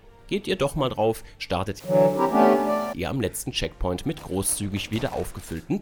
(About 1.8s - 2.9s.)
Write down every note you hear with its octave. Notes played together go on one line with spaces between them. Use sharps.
D3 E3 F#3
C4 E4 G4 A#4
A3 B3 C#4 D4 G4
D5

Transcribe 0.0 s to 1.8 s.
Geht ihr doch mal drauf, startet